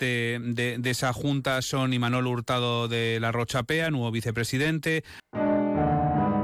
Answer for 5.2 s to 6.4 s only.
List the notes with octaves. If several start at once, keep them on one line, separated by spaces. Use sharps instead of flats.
B2 G#3 D4
F1 D#2 D3
G#2 G3 B3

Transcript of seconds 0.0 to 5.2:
de, de, esa junta son Imanol Hurtado de la Rochapea, nuevo vicepresidente,